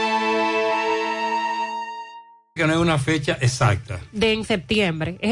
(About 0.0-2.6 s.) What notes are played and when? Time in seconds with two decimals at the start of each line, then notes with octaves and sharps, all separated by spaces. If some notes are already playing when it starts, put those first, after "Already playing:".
Already playing: A3 E4 A4 A5
0.68 A#5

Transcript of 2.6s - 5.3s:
que no hay una fecha exacta. de en septiembre. Es